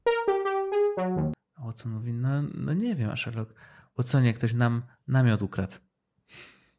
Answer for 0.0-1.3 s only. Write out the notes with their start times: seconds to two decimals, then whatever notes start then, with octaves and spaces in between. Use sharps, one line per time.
0.06 A#4
0.28 G4
0.45 G4
0.72 G#4
0.97 F#3
1.16 D#2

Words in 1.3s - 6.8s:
A Watson mówi, no, no nie wiem, a Sherlock, Watsonie, ktoś nam namiot ukradł.